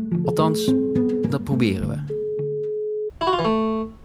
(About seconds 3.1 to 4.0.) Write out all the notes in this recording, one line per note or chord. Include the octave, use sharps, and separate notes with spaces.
E4
F#4
F4
E3
A3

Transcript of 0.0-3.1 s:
Althans, dat proberen we.